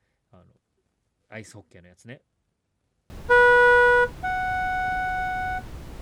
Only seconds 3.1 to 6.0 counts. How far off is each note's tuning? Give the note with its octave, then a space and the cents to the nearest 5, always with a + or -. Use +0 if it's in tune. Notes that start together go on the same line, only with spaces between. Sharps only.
B4 -20
F#5 +0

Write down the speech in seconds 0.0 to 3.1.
あのアイスホッケーのやつね。